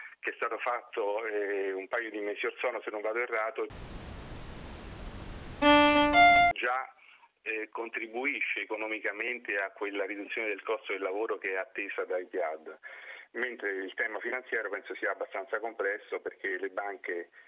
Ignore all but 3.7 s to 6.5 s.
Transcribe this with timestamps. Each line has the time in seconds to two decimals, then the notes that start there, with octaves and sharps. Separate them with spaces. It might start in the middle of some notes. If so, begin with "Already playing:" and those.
5.62 D4
6.14 F5